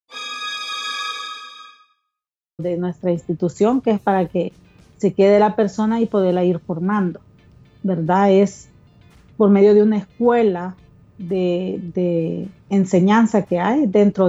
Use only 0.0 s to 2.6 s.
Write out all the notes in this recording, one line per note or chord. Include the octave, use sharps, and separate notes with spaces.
D6 D#6 G#6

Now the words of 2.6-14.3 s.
de nuestra institución, que es para que se quede la persona y poderla ir formando, ¿verdad? Es por medio de una escuela de, de enseñanza que hay dentro